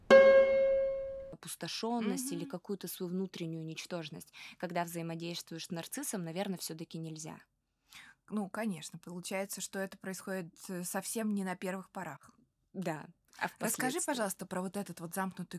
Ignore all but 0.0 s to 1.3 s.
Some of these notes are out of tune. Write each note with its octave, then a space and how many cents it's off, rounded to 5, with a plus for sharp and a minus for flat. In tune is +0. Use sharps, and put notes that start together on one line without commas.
C#5 -45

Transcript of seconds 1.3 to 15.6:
опустошенность или какую-то свою внутреннюю ничтожность, когда взаимодействуешь с нарциссом, наверное, все-таки нельзя. Ну, конечно, получается, что это происходит э, совсем не на первых порах. Да. А Расскажи, пожалуйста, про вот этот вот замкнутый